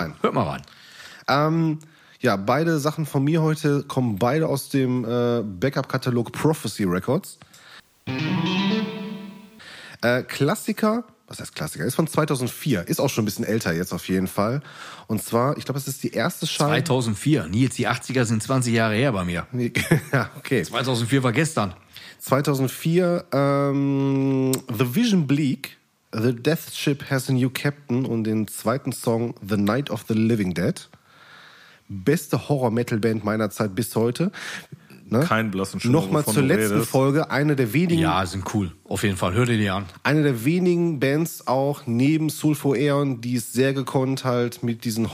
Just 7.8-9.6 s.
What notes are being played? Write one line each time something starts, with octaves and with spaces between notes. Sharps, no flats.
C3
D#3
F#3
E3
F#3
G3
A3